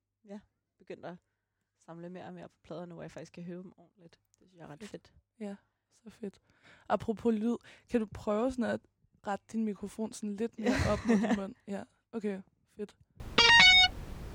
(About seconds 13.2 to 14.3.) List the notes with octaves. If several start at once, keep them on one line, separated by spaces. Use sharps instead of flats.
A#4
A#5
F#5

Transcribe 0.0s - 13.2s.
ja, begyndt at samle mere og mere på plader nu, hvor jeg faktisk kan høre dem ordentligt. Det synes jeg er ret fedt. Ja, så fedt. Apropos lyd, kan du prøve sådan at rette din mikrofon sådan lidt mere op mod din mund? Ja, okay, fedt.